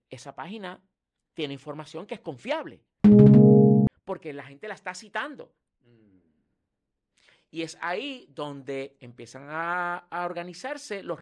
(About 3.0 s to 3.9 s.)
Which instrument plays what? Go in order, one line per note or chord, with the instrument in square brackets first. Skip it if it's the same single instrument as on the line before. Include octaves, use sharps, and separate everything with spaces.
[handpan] G#3
B2
C#3
G#3
A#3